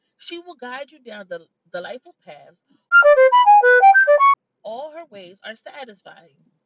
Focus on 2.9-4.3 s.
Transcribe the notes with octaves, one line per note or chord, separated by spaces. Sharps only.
F6
D5
C5
B5
G#5
B4
G5
G6
D5
C#6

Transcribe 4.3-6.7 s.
All her ways are satisfying.